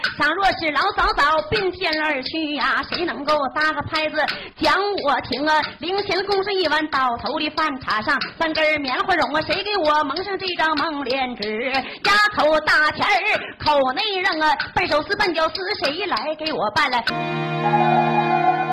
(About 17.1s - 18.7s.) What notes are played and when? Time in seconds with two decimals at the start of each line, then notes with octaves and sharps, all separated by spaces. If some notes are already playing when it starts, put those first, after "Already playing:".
Already playing: D#3 A#3 F4
17.64 G#5
17.80 F#5
17.92 F#5
17.97 G#5
18.14 G#5
18.30 F#5
18.48 F#5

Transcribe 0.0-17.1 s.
倘若是老嫂嫂并肩而去呀、谁能够搭个拍子讲我听啊？零钱供上一碗到头的饭茶上三根棉花绒啊，谁给我蒙上这张蒙脸纸？丫口大钱儿口内扔啊，笨手撕笨脚撕，谁来给我办了？